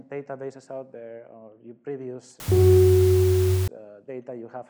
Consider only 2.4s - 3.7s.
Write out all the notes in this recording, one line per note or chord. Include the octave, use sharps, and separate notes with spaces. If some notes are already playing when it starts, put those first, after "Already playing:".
F#2 F#4